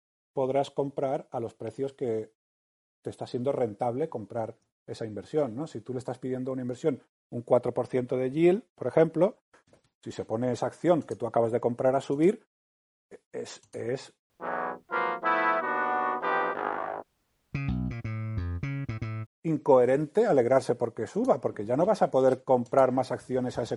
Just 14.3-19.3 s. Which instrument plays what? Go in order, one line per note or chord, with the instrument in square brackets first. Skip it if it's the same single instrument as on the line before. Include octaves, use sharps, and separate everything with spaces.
[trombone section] B1 E2 E3 F#3
G#1 F3 F#3 A#3 F4 B4
F3 A3 B3 E4
D#2 B3 D4 F#4
B1 F3 C4 D#4 G4 B4
G#1 E2
[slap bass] C#3
B1
A#2
A2
F2
C#3
A2
A2